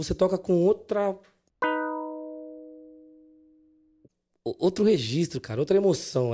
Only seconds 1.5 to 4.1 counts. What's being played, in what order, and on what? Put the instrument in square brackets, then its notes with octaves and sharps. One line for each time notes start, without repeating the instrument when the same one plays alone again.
[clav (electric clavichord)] D#4 B4